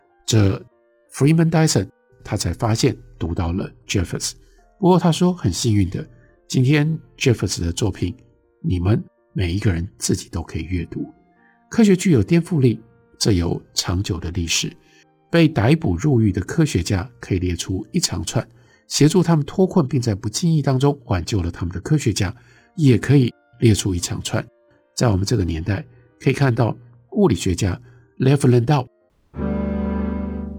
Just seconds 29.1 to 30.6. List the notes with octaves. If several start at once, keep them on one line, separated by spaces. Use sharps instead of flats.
D2 G3 B3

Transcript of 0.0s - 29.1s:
这 Freeman Dyson 他才发现读到了 Jeffers，不过他说很幸运的，今天 Jeffers 的作品，你们每一个人自己都可以阅读。科学具有颠覆力，这有长久的历史。被逮捕入狱的科学家可以列出一长串，协助他们脱困并在不经意当中挽救了他们的科学家，也可以列出一长串。在我们这个年代，可以看到物理学家 Lev Landau。